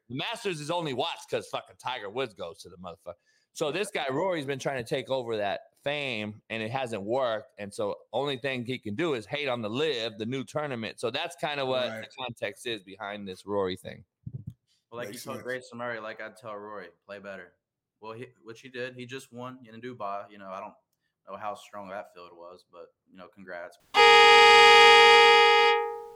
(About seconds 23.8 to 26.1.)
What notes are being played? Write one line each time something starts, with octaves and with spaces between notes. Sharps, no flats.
G#4 A#4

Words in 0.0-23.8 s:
the Masters is only watched because fucking Tiger Woods goes to the motherfucker. So this guy Rory's been trying to take over that fame, and it hasn't worked. And so only thing he can do is hate on the LIV, the new tournament. So that's kind of what Right. the context is behind this Rory thing. Well, like Makes you told sense. Grayson Murray, like I'd tell Rory, play better. Well, he, which he did. He just won in Dubai. You know, I don't know how strong that field was, but you know, congrats.